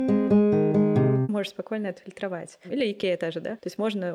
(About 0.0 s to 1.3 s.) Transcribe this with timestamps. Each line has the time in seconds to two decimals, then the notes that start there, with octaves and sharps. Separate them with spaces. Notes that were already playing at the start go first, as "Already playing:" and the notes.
Already playing: C4
0.08 G#3
0.30 G#3
0.52 D#3
0.74 G#3
0.96 C3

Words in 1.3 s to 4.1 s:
можешь спокойно отфильтровать. Или Икея тоже, да? То есть можно